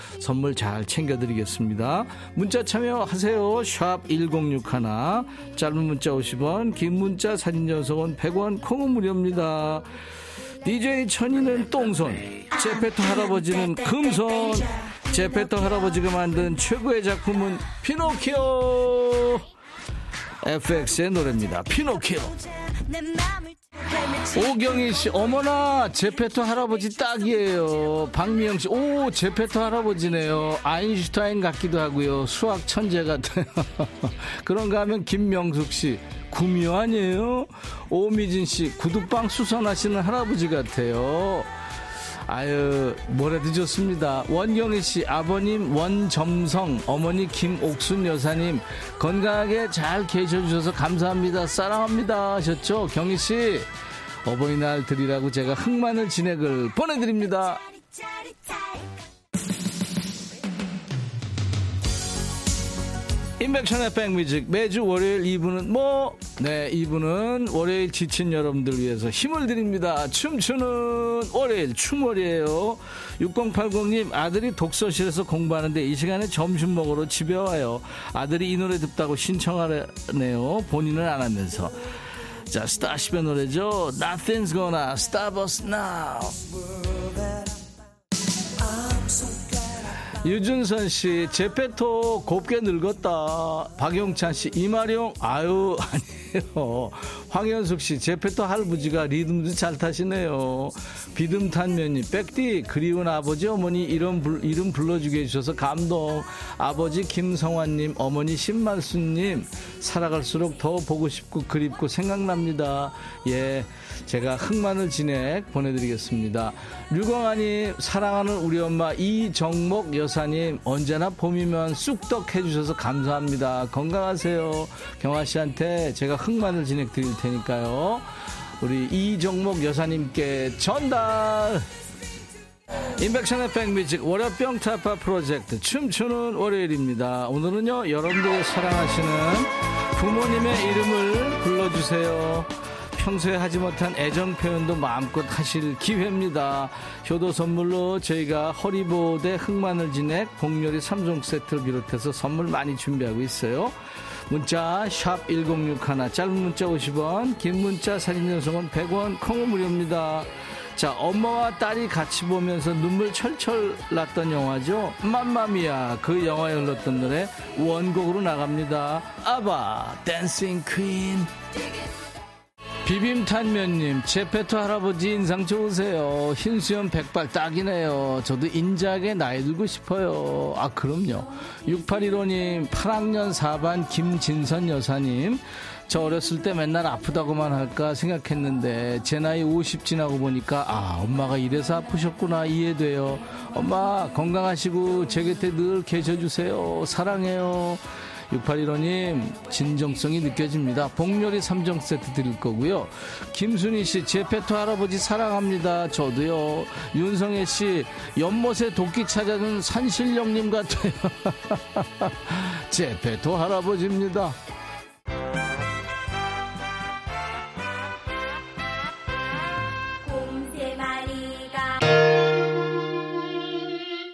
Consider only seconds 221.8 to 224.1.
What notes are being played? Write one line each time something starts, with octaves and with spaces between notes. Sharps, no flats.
D#3 F4